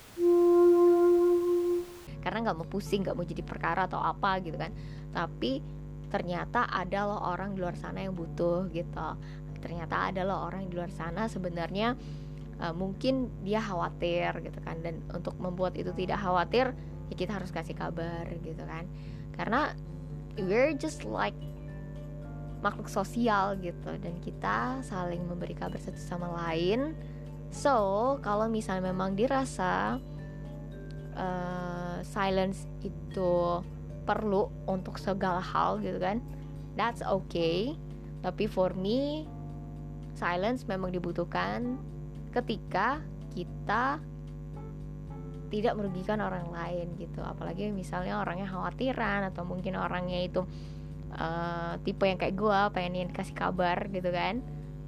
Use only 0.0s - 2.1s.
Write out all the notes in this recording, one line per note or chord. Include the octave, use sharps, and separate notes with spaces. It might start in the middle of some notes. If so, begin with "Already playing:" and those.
F4